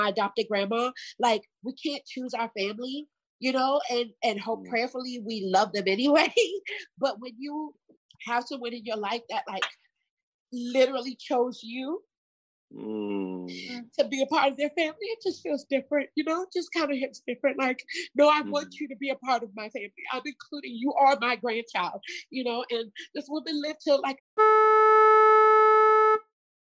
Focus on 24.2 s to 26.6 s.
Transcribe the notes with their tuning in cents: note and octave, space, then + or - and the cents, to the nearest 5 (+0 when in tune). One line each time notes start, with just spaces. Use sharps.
A4 -25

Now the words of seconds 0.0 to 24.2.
my adopted grandma, like we can't choose our family, you know, and and hope Mm. prayerfully we love them anyway. but when you have someone in your life that like literally chose you Mm. to be a part of their family, it just feels different, you know, just kind of hits different. Like, no, I want Mhm. you to be a part of my family. I'm including you are my grandchild, you know, and this woman lived till, like